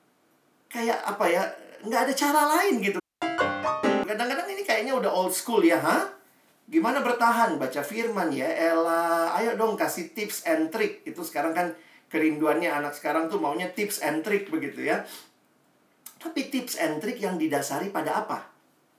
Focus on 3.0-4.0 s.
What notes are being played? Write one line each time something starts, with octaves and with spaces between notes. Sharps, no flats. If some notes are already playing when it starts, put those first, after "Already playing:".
E4 F5
G2 C5 F5 C#6 F#6
D#5 A5 C#6 D#6
G#3 A3 C4 D4 G4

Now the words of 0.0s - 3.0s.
Kayak apa ya, nggak ada cara lain gitu.